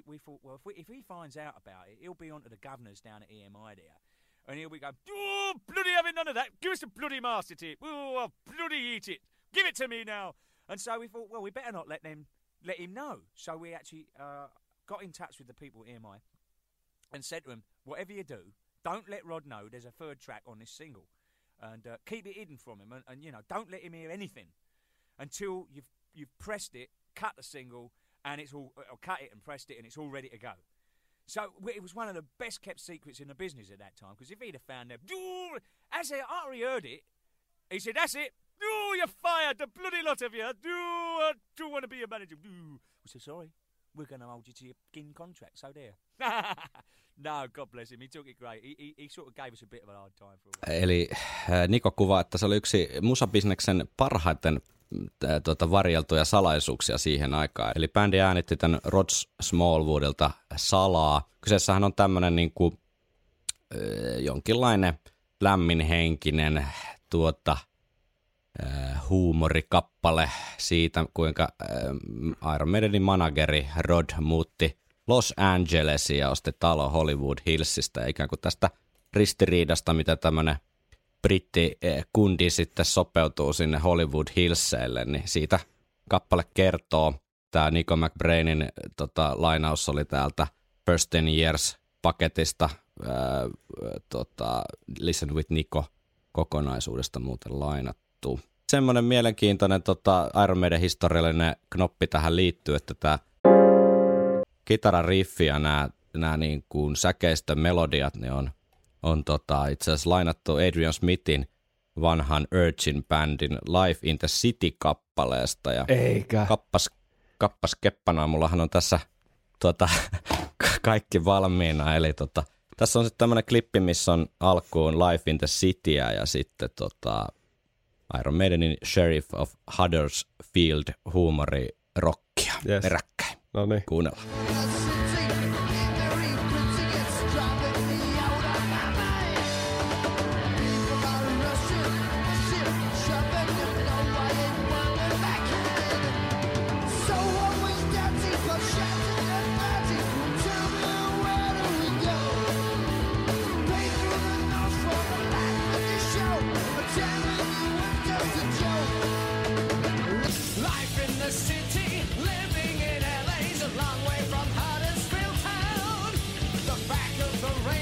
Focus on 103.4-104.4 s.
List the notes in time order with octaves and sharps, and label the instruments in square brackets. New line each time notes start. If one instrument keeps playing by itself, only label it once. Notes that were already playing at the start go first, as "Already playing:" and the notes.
[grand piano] G3 C#4 F4 G#4 [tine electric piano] C5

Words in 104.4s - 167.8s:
kitarariffi ja nämä, nämä niin kuin säkeistön melodiat niin on, on tota, itse asiassa lainattu Adrian Smithin vanhan Urgin bändin Life in the City-kappaleesta. Ja Eikä. kappas, kappas keppana, mullahan on tässä tuota, kaikki valmiina, eli tota, tässä on sitten tämmöinen klippi, missä on alkuun Life in the Cityä ja sitten tota, Iron Maidenin Sheriff of Huddersfield huumori rockia Yes. peräkkäin. No niin. Kuunnellaan.